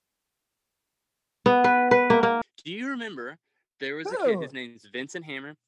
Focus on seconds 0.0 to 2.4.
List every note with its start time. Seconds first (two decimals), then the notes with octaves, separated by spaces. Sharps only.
1.46 B3
1.64 B4
1.91 B4
2.10 A#3
2.23 A#3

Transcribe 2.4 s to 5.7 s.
Do you remember there was a kid? His name's Vincent Hammer.